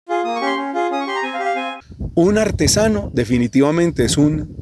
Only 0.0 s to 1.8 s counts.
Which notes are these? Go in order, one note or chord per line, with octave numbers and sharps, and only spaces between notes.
F4 G#4
A#3 D#6
C#6
C#4 G4
C6
C#4
F4 G#4
C#4 D#6
C#6
G4 C6
A#5
C4 G#5
F5
G4
F5
C4 G#5